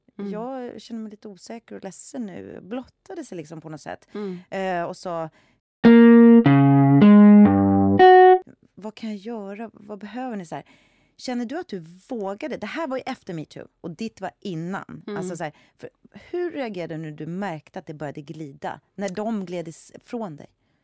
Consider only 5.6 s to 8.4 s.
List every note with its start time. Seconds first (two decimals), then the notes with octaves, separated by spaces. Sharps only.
5.85 A#3
6.46 C#3
7.02 G#3
7.45 G2
7.99 F#4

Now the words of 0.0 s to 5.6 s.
jag känner mig lite osäker och ledsen nu. Blottade sig liksom på något sätt. Eh, och sa,